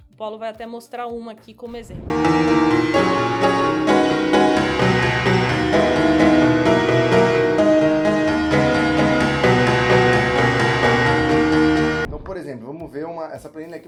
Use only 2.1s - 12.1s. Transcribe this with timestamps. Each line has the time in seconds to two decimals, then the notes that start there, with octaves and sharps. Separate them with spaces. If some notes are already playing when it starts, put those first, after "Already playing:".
Already playing: E2 D#3 A#3
2.25 E2
2.47 D#3 A#3
2.71 A#2
2.94 F#3 C#4 G#4 C#5
3.18 A#2
3.41 F#3 C#4 G#4 C#5
3.64 D#3
3.87 G#3 C#4 F#4 B4
4.10 D#3
4.33 G#3 C#4 F#4 B4
4.57 C#2
4.79 B2 F#3
5.03 C#2
5.26 B2 F#3
5.49 D#2
5.73 D#3 G#3 B3 E4
5.96 D#2
6.18 D#3 G#3 B3 E4
6.42 B2
6.65 F#3 A#3 E4 A#4
6.89 B2
7.12 F#3 A#3 E4 A#4
7.35 D#3
7.58 G#3 D#4
7.81 D#3
8.05 G#3 D#4
8.27 D#2
8.51 C#3 G#3 B3
8.74 D#2
8.97 C#3 G#3 B3
9.21 C#2
9.43 B2 F#3 B3
9.67 C#2
9.90 B2 F#3 B3
10.13 C#2
10.36 B2 A#3 C#4
10.60 C#2
10.83 B2 A#3 C#4
11.06 D#2
11.29 D#3 A#3
11.52 D#2
11.76 D#3 A#3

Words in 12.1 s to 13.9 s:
Então, por exemplo, vamos ver uma, essa planilha aqui.